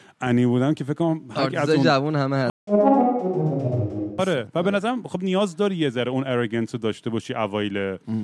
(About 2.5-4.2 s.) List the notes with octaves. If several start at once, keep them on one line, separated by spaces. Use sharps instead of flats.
G#3
C#4
B3
F#3
D#3
C#3
B2
G#2
G#2